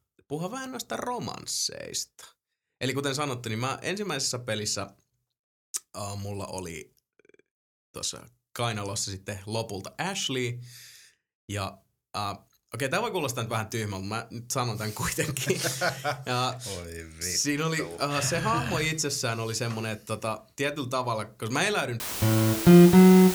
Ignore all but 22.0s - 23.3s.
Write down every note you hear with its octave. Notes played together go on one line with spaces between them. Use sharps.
A2
F3
F#3